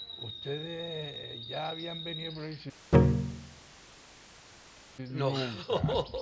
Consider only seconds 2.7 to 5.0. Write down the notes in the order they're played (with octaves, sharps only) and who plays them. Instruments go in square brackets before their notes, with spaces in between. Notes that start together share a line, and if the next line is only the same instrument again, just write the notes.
[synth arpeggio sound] D#2 A#2 C#3 F#3 A#3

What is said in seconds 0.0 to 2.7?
ustedes ya habían venido por ahí.